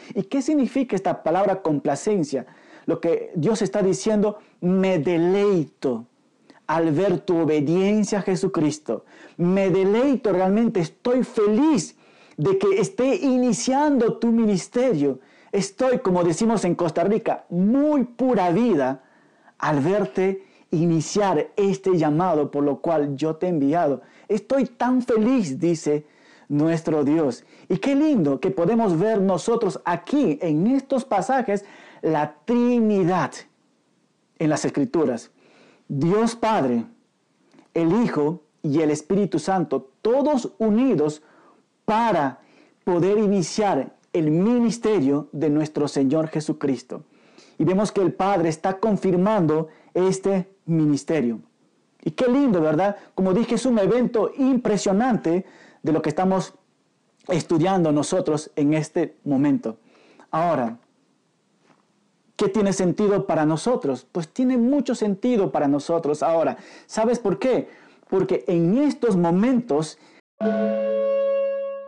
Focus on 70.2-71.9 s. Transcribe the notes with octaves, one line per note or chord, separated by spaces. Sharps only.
G#3 A4 C#5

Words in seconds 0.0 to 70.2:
¿Y qué significa esta palabra complacencia? Lo que Dios está diciendo, me deleito al ver tu obediencia a Jesucristo. Me deleito realmente, estoy feliz de que esté iniciando tu ministerio. Estoy, como decimos en Costa Rica, muy pura vida al verte iniciar este llamado por lo cual yo te he enviado. Estoy tan feliz, dice nuestro Dios. Y qué lindo que podemos ver nosotros aquí en estos pasajes la Trinidad en las Escrituras. Dios Padre, el Hijo y el Espíritu Santo, todos unidos para poder iniciar el ministerio de nuestro Señor Jesucristo. Y vemos que el Padre está confirmando este ministerio. Y qué lindo, ¿verdad? Como dije, es un evento impresionante de lo que estamos estudiando nosotros en este momento. Ahora, ¿qué tiene sentido para nosotros? Pues tiene mucho sentido para nosotros ahora. ¿Sabes por qué? Porque en estos momentos